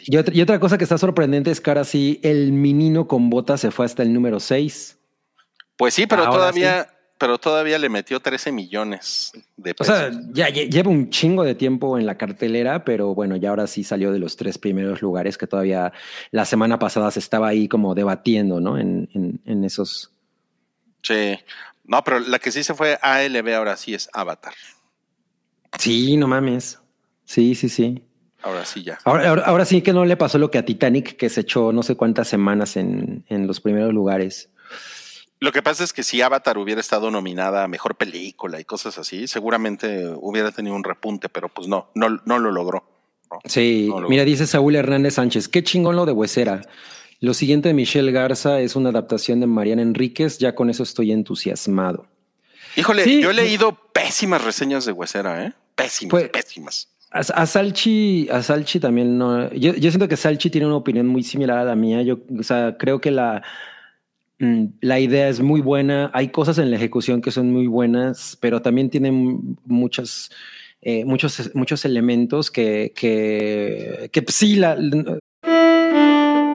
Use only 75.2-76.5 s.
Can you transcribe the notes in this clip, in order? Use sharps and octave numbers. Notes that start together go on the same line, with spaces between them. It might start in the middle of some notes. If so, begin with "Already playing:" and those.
E4
D4